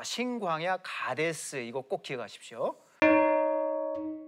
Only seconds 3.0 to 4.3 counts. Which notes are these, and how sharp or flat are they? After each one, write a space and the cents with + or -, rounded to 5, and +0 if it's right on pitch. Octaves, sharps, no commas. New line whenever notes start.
D#4 +0 C#5 +15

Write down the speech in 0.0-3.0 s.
신광야 가데스 이거 꼭 기억하십시오.